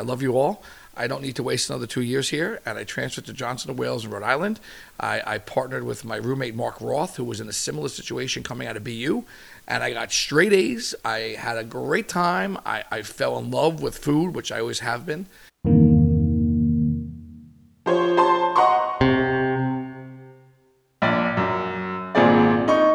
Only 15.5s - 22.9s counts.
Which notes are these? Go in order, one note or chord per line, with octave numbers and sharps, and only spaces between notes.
E2 G2 C3 D#3 A#3
F3 C5 C#5
C5 A5 C6
D#5 F#5 A#5 C6 C#6
C3
A#1 D5
F#2
G#1 A#2 C4 G#4 D5
D#4 C#6